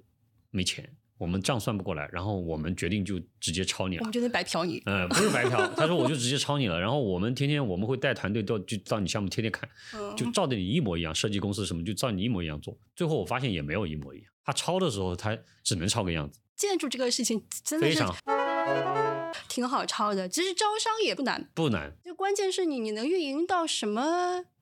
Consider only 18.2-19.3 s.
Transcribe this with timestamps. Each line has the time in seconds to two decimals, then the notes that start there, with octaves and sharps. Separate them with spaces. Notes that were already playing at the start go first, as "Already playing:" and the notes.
18.27 C#4 A4
18.38 B4
18.46 E4 E5
18.56 E5
18.66 C#3 C#5
18.75 B4
18.85 C#3 F#4
18.94 A4
19.04 E4